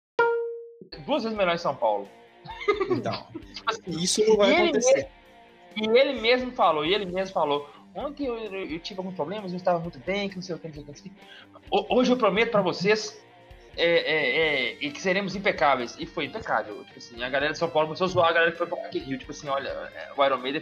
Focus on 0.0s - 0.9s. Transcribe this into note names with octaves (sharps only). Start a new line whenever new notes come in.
A#4